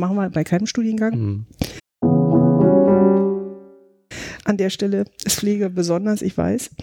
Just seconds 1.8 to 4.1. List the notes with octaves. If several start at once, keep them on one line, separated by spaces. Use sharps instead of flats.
C#3 E3 B3
C#3 E3 B3
G3 C#4 F#4
G3 C#4 F#4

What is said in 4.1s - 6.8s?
An der Stelle ist Pflege besonders, ich weiß.